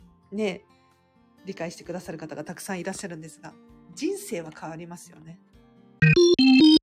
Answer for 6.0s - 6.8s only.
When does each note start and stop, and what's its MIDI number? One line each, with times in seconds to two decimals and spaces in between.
6.02 6.13 51
6.16 6.34 65
6.39 6.60 60
6.61 6.77 63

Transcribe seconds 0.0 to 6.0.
ね、理解してくださる方がたくさんいらっしゃるんですが、人生は変わりますよね。